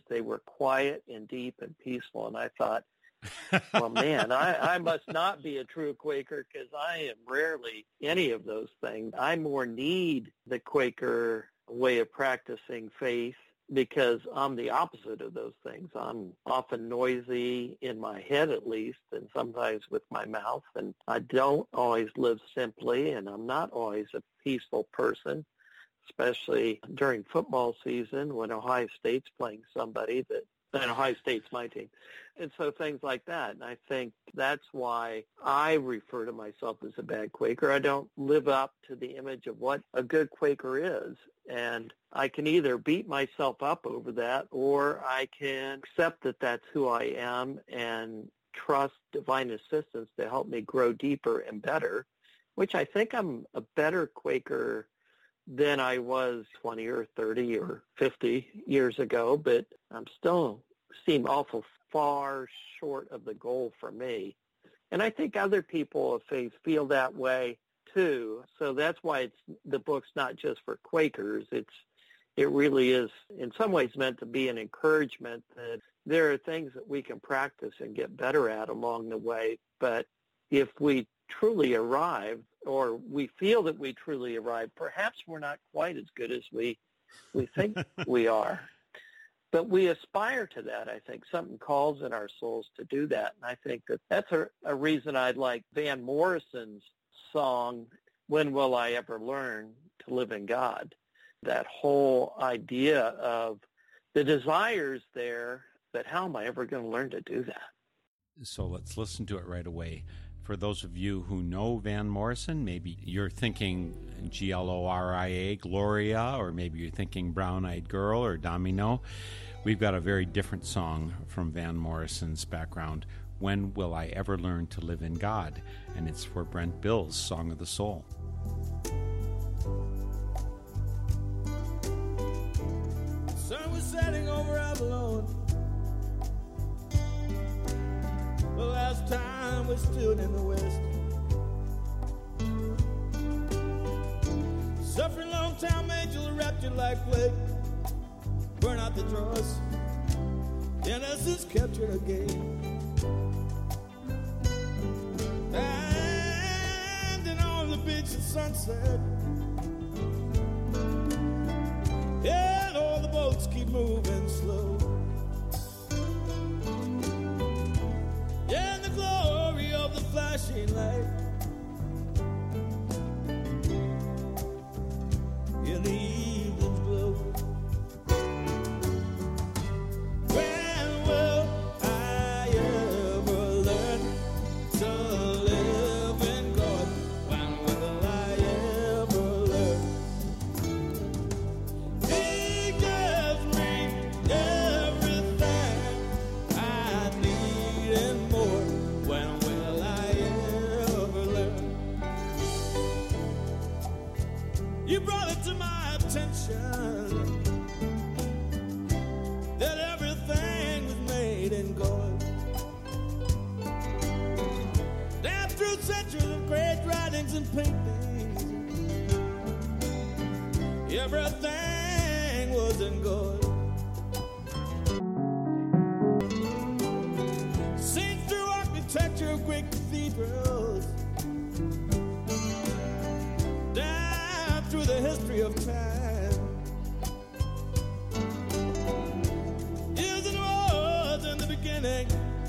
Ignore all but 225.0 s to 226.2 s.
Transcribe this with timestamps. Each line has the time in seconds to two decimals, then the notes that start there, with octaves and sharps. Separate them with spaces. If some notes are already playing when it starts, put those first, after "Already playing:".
Already playing: F#3 A3
225.16 C#3
225.45 D#4
225.73 F#3
226.01 C#3 G#3